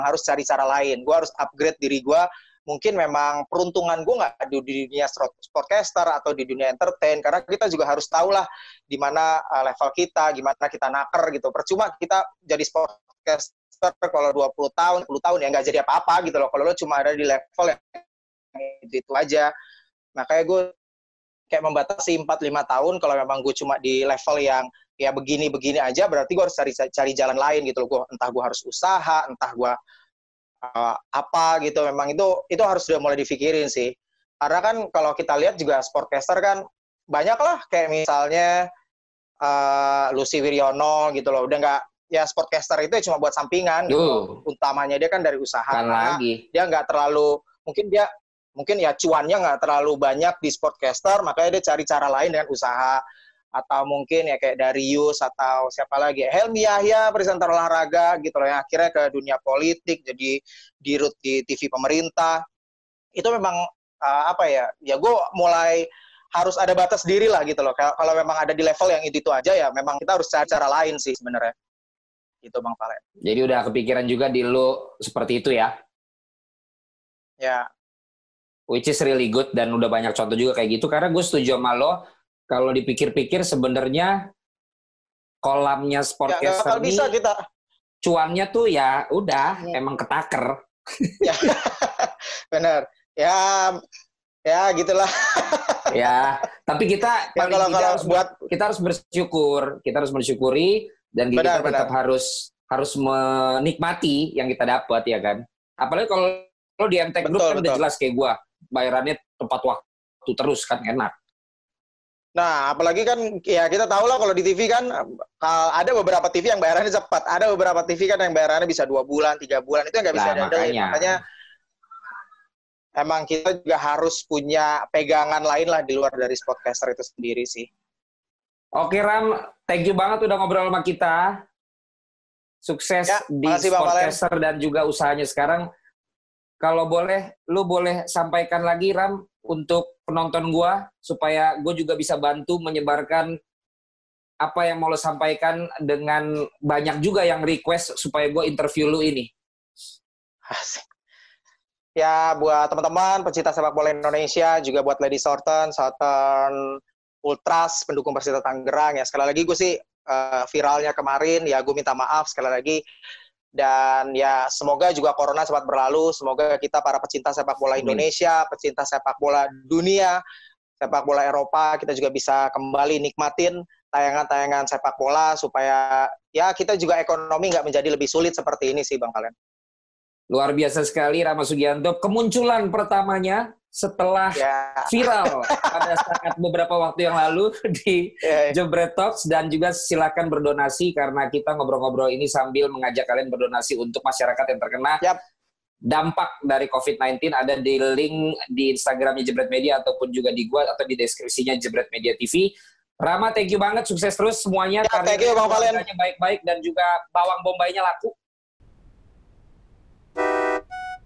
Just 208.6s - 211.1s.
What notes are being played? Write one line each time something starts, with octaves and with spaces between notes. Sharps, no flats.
D#4 F#4 G4 B4 E5
F#5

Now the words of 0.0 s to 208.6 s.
harus cari cara lain. Gue harus upgrade diri gue. Mungkin memang peruntungan gue nggak di, dunia sport- sportcaster atau di dunia entertain. Karena kita juga harus tahu lah di mana uh, level kita, gimana kita naker gitu. Percuma kita jadi sportcaster kalau 20 tahun, 10 tahun ya nggak jadi apa-apa gitu loh. Kalau lo cuma ada di level yang itu, itu aja. Makanya gue kayak membatasi 4-5 tahun kalau memang gue cuma di level yang ya begini-begini aja berarti gue harus cari cari jalan lain gitu loh. Gua, entah gue harus usaha, entah gue uh, apa gitu. Memang itu itu harus sudah mulai dipikirin sih. Karena kan kalau kita lihat juga sportcaster kan banyak lah kayak misalnya uh, Lucy Wiryono gitu loh. Udah nggak ya sportcaster itu cuma buat sampingan gitu. Utamanya dia kan dari usaha. Kan lagi. Dia nggak terlalu mungkin dia mungkin ya cuannya nggak terlalu banyak di sportcaster makanya dia cari cara lain dengan usaha. Atau mungkin ya kayak Darius atau siapa lagi Helmi Yahya presenter olahraga gitu loh yang akhirnya ke dunia politik jadi dirut di TV pemerintah. Itu memang uh, apa ya ya gue mulai harus ada batas diri lah gitu loh. Kalau memang ada di level yang itu itu aja ya memang kita harus cari cara lain sih sebenarnya. Gitu bang Valen. Jadi udah kepikiran juga di lo seperti itu ya? ya which is really good dan udah banyak contoh juga kayak gitu. Karena gue setuju sama lo kalau dipikir-pikir sebenarnya kolamnya ya sportcaster ini bisa kita. cuannya tuh ya udah Hmm. emang ketaker. Ya. Benar ya ya gitulah. Ya tapi kita ya paling kalau tidak kalau harus buat kita harus bersyukur kita harus bersyukuri dan kita Benar, tetap harus harus menikmati yang kita dapat ya kan? Apalagi kalau lo di MTech Group Betul, kan udah betul. jelas kayak gua bayarannya tepat waktu terus kan enak nah apalagi kan ya kita tahu lah kalau di TV kan ada beberapa TV yang bayarannya cepat ada beberapa TV kan yang bayarannya bisa dua bulan tiga bulan itu nggak bisa diandelin makanya. makanya emang kita juga harus punya pegangan lain lah di luar dari sportcaster itu sendiri sih Oke Ram, thank you banget udah ngobrol sama kita. Sukses Ya, di. Sportcaster dan juga usahanya sekarang. Kalau boleh, lu boleh sampaikan lagi Ram untuk penonton gua supaya gue juga bisa bantu menyebarkan apa yang mau lo sampaikan dengan banyak juga yang request supaya gue interview lu ini. Asik. Ya buat teman-teman pecinta sepak bola Indonesia juga buat Lady Sorten, Sorten Ultras pendukung Persita Tangerang ya sekali lagi gue sih eh, viralnya kemarin ya gue minta maaf sekali lagi dan ya semoga juga corona cepat berlalu semoga kita para pecinta sepak bola. Indonesia pecinta sepak bola dunia sepak bola Eropa kita juga bisa kembali nikmatin tayangan-tayangan sepak bola supaya ya kita juga ekonomi nggak menjadi lebih sulit seperti ini sih Bang Valen. Luar biasa sekali Rama Sugianto. Kemunculan pertamanya setelah Ya, viral pada saat beberapa waktu yang lalu di ya, Jebret Talks dan juga silakan berdonasi karena kita ngobrol-ngobrol ini sambil mengajak kalian berdonasi untuk masyarakat yang terkena Yap. dampak dari COVID-19 ada di link di Instagramnya Jebret Media ataupun juga di gua atau di deskripsinya Jebret Media TV. Rama, thank you banget, sukses terus semuanya. Ya, thank you, Bang Valen. Baik-baik dan juga bawang bombaynya laku.